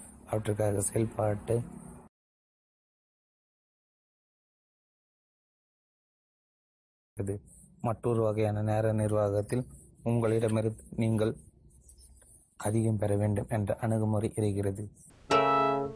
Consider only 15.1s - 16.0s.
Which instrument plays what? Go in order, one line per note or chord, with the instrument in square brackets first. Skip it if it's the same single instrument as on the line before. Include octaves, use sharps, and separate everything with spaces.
[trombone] C#3 [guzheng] A3 A#4 [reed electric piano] G#4 C#5 E6 [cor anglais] E5